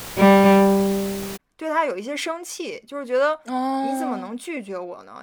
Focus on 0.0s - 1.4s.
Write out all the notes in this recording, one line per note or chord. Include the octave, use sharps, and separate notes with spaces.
G3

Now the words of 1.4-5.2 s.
对他有一些生气，就是觉得你怎么能拒绝我呢？